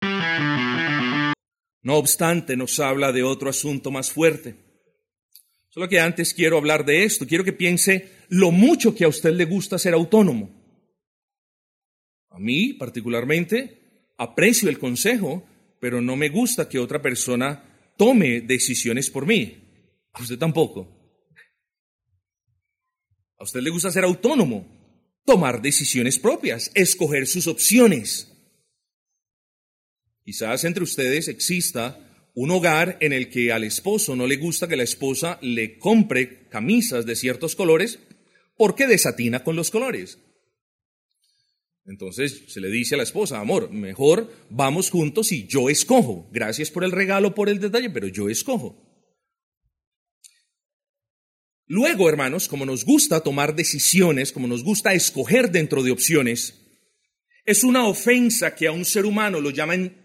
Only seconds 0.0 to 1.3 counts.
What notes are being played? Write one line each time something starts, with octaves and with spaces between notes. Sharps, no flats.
G3
E3
D3
B2
E3
D3
B2
D3